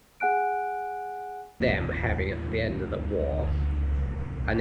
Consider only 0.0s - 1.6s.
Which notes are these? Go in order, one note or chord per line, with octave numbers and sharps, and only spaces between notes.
G#4 F#5 G#5 F#6 D7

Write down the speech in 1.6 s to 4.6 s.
them having, at the end of the war, an